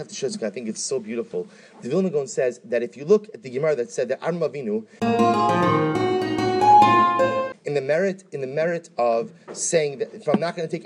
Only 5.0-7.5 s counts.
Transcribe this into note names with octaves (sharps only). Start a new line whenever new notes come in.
A#3
F4
G#4
F3
D#3
F#4
D#4
F#4
G#5
F4
C5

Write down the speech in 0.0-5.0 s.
have to show this because I think it's so beautiful. The Vilna Gaon says that if you look at the Gemara that said that Avram